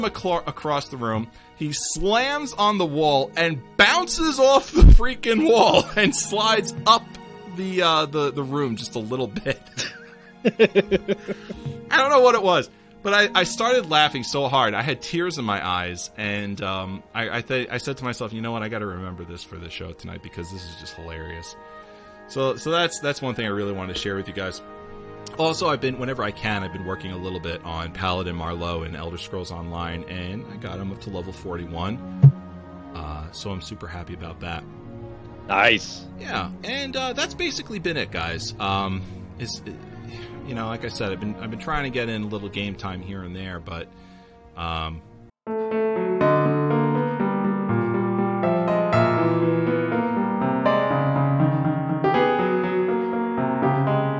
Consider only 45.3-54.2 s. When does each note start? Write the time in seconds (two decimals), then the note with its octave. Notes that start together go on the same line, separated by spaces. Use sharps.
45.47 A3
45.71 A3
45.96 F#3
46.21 D3 D#5
46.46 D3
46.70 A#3
46.95 B3
47.20 G3
47.45 G3
47.69 A#2
47.94 G3
48.18 G3
48.43 F3 E5
48.68 G#3 D#5
48.93 A#2 E5
49.18 E3
49.42 E3
49.67 B3
49.92 A#3
50.16 G3
50.41 C3
50.65 G#3 D5
50.90 C#3
51.16 C#3
51.40 D#3
51.65 D#3
51.89 D#3
52.04 G4
52.14 B3 G#4
52.39 F#3
52.63 F#3
52.88 A#3
53.13 A#3
53.37 C3
53.62 C#3 G4
53.87 G#3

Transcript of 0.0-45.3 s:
across the room. He slams on the wall and bounces off the freaking wall and slides up the uh, the the room just a little bit. I don't know what it was, but I, I started laughing so hard. I had tears in my eyes, and um, I I, th- I said to myself, you know what? I got to remember this for the show tonight because this is just hilarious. So so that's that's one thing I really wanted to share with you guys. Also, I've been whenever I can, I've been working a little bit on Paladin Marlowe and Elder Scrolls Online, and I got him up to level forty one. Uh, so I'm super happy about that. Nice. Yeah, and uh, that's basically been it, guys. Um, is you know, like I said, I've been I've been trying to get in a little game time here and there, but um,